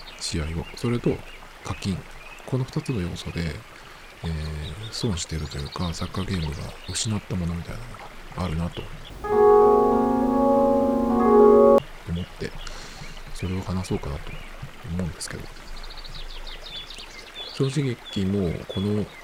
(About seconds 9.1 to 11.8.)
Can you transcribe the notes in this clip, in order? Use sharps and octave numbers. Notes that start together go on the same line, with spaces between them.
G#4
A#3 F#4
C3
A#3
C#4
C4
A#2
A#3 F#4
G#4
F#4
C#4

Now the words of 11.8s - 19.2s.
思って、それを話そうかなと思うんですけど、正直もうこの